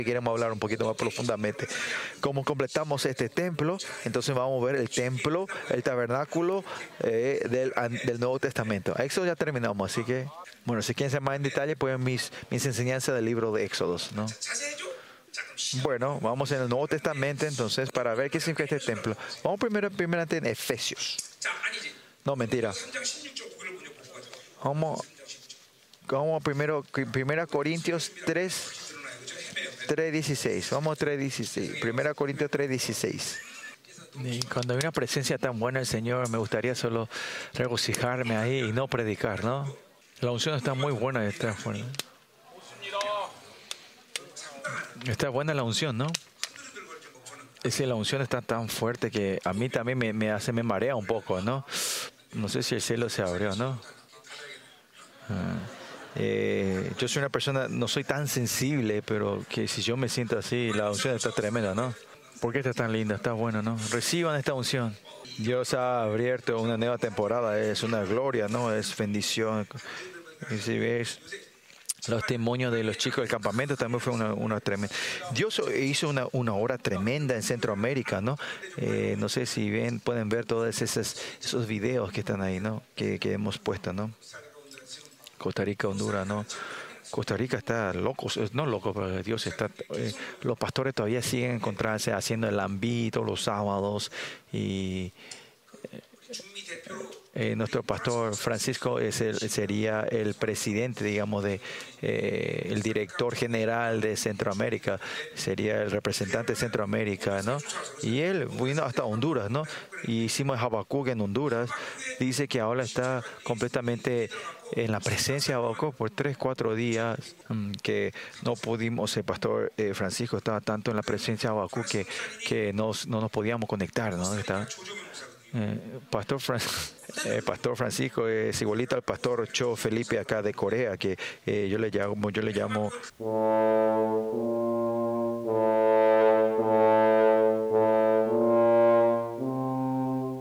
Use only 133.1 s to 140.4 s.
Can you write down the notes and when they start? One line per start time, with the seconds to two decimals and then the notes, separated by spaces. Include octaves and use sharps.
133.22 A2
134.34 A#2
135.47 A2
136.59 A2
137.71 A2
138.28 A#2
139.40 C3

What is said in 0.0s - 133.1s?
queremos hablar un poquito más profundamente. Cómo completamos este templo, entonces vamos a ver el templo, el tabernáculo eh, del, del, Nuevo Testamento. Éxodo ya terminamos, así que bueno, si quieren saber más en detalle pueden mis mis enseñanzas del libro de Éxodos, ¿no? Bueno, vamos en el Nuevo Testamento entonces para ver qué significa este templo. Vamos primero, primero en Efesios. No, mentira. Vamos, vamos primero, primera Corintios 3, 3.16. Vamos a 3.16. Primera Corintios 3.16. Y cuando hay una presencia tan buena del Señor, me gustaría solo regocijarme ahí y no predicar, ¿no? La unción está muy buena. Está buena. Está buena la unción, ¿no? Es que la unción está tan fuerte que a mí también me, hace, me marea un poco, ¿no? No sé si el cielo se abrió, ¿no? Ah, eh, yo soy una persona, no soy tan sensible, pero que si yo me siento así, la unción está tremenda, ¿no? ¿Por qué está tan linda? Está buena, ¿no? Reciban esta unción. Dios ha abierto una nueva temporada, es una gloria, ¿no? Es bendición. Y si ves los testimonios de los chicos del campamento también fue una, tremenda. Dios hizo una, una, obra tremenda en Centroamérica, ¿no? Eh, no sé si ven, pueden ver todos esos, esos videos que están ahí, ¿no? Que, hemos puesto, ¿no? Costa Rica, Honduras, ¿no? Costa Rica está loco, no loco, pero Dios está. Eh, los pastores todavía siguen encontrándose haciendo el ámbito los sábados y eh, nuestro pastor Francisco es el, sería el presidente, digamos, de eh, el director general de Centroamérica, sería el representante de Centroamérica, ¿no? Y él vino hasta Honduras, ¿no? Y hicimos Habacuc en Honduras. Dice que ahora está completamente en la presencia de Habacuc por tres, cuatro días, mm, que no pudimos, el pastor eh, Francisco estaba tanto en la presencia de Habacuc que, que no nos podíamos conectar, ¿no? Está, eh, pastor, eh, pastor Francisco es igualito al pastor Cho Felipe acá de Corea, que eh, yo le llamo, yo le llamo